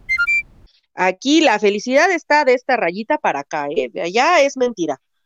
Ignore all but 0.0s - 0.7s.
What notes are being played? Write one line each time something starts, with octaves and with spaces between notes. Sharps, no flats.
C7
F6
D7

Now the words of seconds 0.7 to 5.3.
Aquí la felicidad está de esta rayita para acá, ¿eh? De allá es mentira.